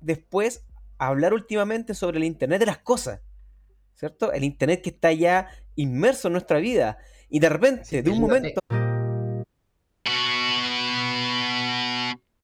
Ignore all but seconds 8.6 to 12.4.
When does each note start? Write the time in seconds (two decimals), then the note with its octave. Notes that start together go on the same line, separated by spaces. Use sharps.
8.70 A#2 G3 A#3 G4 D#5
10.06 B2 F#4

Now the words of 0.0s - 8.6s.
Después hablar últimamente sobre el Internet de las cosas, ¿cierto? El Internet que está ya inmerso en nuestra vida y de repente, de un momento